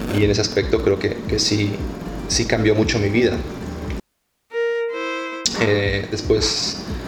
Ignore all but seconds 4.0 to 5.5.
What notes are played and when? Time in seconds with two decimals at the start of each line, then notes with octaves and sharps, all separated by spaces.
4.52 A#4
4.92 E4 C5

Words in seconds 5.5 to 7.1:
después